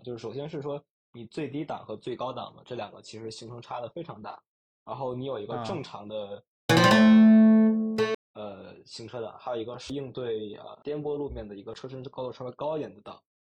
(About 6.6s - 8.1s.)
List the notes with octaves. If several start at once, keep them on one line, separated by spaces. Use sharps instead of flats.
E3
F3
G3
A3
A3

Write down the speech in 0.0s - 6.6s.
就是首先是说你最低档和最高档的这两个其实行程差的非常大。然后你有一个正常的